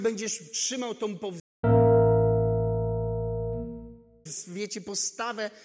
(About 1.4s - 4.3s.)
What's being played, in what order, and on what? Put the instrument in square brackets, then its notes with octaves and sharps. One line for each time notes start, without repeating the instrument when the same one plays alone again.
[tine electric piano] A1 A#3 A#4 E5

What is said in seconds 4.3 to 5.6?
wiecie, postawę